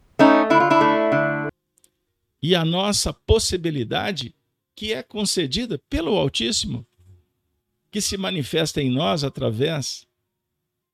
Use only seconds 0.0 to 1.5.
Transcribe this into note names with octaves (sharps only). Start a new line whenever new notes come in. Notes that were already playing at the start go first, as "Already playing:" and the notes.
A3 C#4 D#4
D3 E4
F4
D4 E4
A3
D3